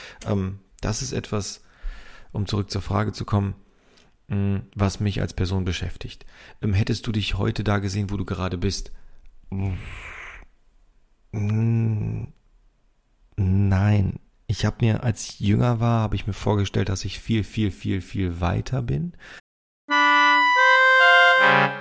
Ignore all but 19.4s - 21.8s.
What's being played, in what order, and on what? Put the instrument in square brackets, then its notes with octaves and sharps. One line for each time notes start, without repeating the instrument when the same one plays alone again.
[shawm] D4 [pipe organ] B5
[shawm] C5
[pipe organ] F5
C#3 G3